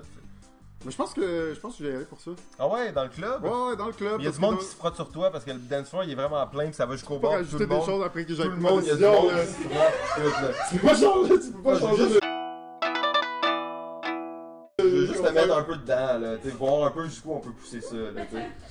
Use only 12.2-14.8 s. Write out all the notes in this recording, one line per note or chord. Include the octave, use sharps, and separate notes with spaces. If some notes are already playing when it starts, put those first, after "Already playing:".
E3 B3 E4 F#5
E3 B3 E4 E5
B4
D5
D5
B4
E3 B3 E4 D5
E3 B3 E4